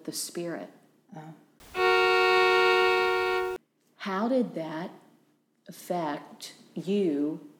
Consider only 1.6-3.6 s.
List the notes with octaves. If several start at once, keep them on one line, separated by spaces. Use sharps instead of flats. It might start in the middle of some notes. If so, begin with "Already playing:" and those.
F#4 A#4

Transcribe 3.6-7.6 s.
How did that affect you